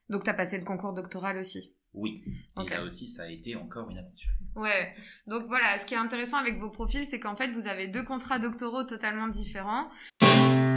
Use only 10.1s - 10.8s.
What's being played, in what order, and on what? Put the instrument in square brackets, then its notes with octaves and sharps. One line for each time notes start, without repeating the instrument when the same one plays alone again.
[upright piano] C3 [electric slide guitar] A3 C4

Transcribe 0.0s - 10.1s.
Donc tu as passé le concours doctoral aussi? Oui. Et là aussi, ça a été encore une aventure. Ouais. Donc voilà, ce qui est intéressant avec vos profils, c'est qu'en fait, vous avez deux contrats doctoraux totalement différents.